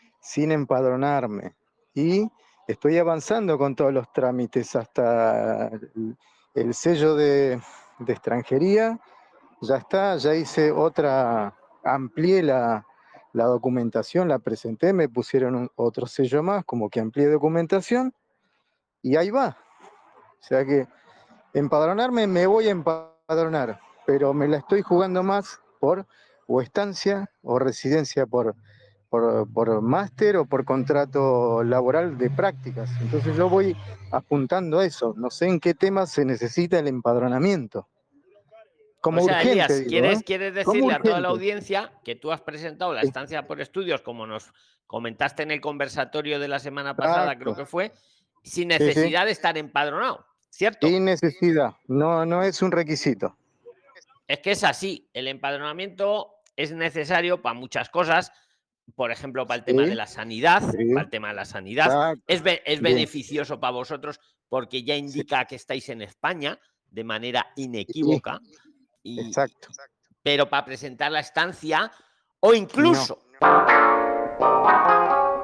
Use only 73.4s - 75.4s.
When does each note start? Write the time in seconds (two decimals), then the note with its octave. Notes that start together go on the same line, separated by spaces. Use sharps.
73.42 D3 D#3 F3 G3 F5
73.67 A#3 C#4 D4 F4 A4 A#4
74.40 A1 C3 D5 D#5 A#5
74.64 G#3 B3 D#4 F#4
74.85 F3 G#4
75.06 C#4 G4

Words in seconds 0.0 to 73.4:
sin empadronarme y estoy avanzando con todos los trámites hasta el sello de, de extranjería, ya está, ya hice otra, amplié la, documentación, la presenté, me pusieron otro sello más, como que amplié documentación, y ahí va. O sea que empadronarme me voy a empadronar, pero me la estoy jugando más por o estancia o residencia por, por, por máster o por contrato laboral de prácticas. Entonces yo voy apuntando a eso. No sé en qué tema se necesita el empadronamiento. Como ¿quieres, ¿eh? ¿quieres decirle a toda la audiencia que tú has presentado la estancia por estudios, como nos comentaste en el conversatorio de la semana pasada, creo que fue, sin necesidad de estar empadronado, ¿cierto? Sin necesidad, no, no es un requisito. Es que es así, el empadronamiento es necesario para muchas cosas, por ejemplo, para el tema de la sanidad, para el tema de la sanidad, es, es beneficioso para vosotros porque ya indica que estáis en España de manera inequívoca. Exacto. Pero para presentar la estancia, o incluso,